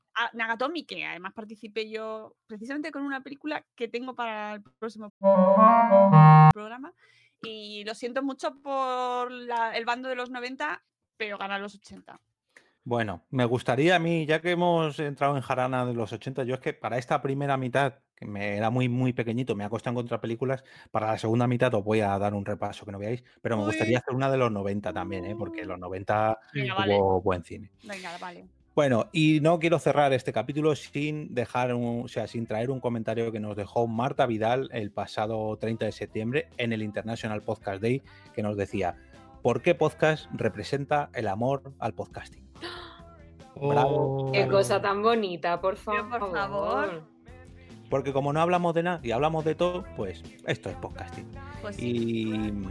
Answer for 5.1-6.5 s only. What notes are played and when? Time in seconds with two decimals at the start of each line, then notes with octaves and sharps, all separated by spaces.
5.23 G3
5.35 F#3
5.46 G3
5.57 A3
5.68 A#3
5.90 G3
6.12 D#3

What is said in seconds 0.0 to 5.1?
a Nagatomi, que además participé yo precisamente con una película que tengo para el próximo